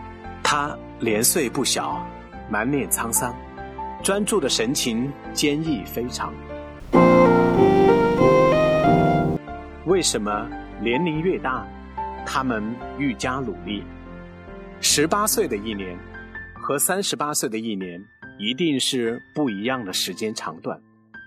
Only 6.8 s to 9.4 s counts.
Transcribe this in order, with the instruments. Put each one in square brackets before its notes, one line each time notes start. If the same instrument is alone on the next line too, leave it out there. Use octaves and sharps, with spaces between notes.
[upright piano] A#1 A#2 F3 C4 [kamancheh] C5
[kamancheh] A#4
[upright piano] G1 G2 F3 [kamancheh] G4
[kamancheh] A#4
[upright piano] C2 C3 D#3 C4 F4 [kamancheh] C5
[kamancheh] D#5
[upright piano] G1 F2 C3 D#3 [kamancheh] F5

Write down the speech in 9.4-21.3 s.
为什么年龄越大，他们愈加努力？十八岁的一年和三十八岁的一年，一定是不一样的时间长短。